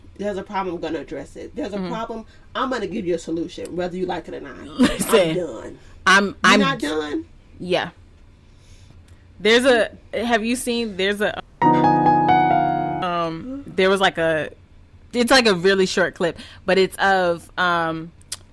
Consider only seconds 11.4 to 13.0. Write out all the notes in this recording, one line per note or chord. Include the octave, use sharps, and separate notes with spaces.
D3 F3 B3 D#4 A#5
G#5
G#5
F#5
F5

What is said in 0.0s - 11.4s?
there's a problem. I'm gonna address it. There's a mm-hmm. problem. I'm gonna give you a solution, whether you like it or not. Listen, I'm done. I'm You're I'm not done. Yeah. There's a. Have you seen? There's a.